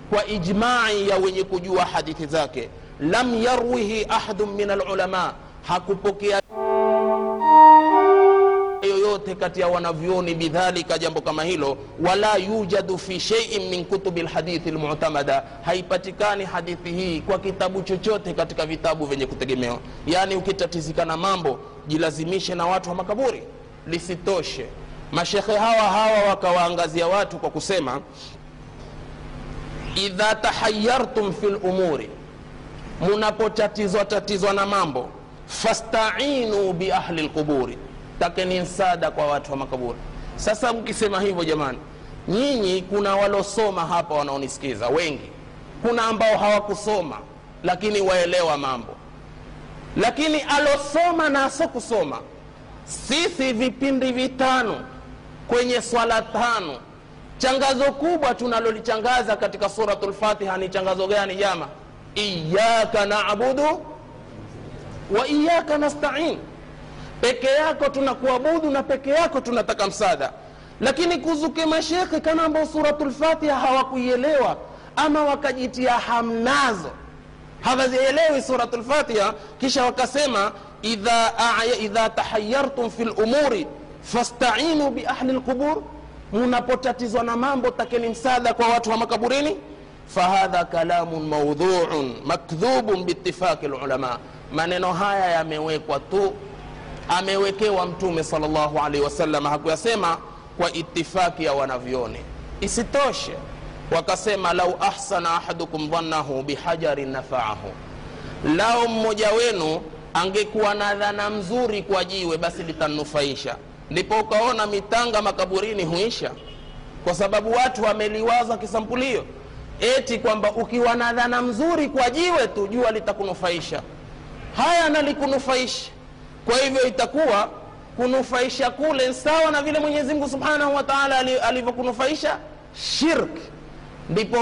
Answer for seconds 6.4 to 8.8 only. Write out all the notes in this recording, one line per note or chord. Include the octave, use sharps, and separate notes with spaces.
A3 G4
D#4 A#5
G4 F#5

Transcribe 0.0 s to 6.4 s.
kwa ijmai ya wenye kujua hadithi zake. Lam yarwihi ahadun min alulama hakupokea